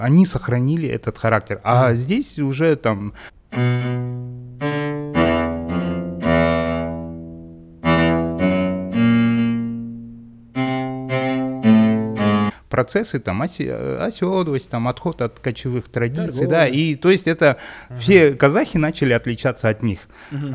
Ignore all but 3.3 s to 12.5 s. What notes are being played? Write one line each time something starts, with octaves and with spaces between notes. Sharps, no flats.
B2
D3
E2 E3
F2 F3
E2 E3
E2 E3
F#2 F#3
A#2 A#3
C3 C4
C3 C4
A2 A3
G#2 G#3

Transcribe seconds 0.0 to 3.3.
они сохранили этот характер. А uh-huh. здесь уже там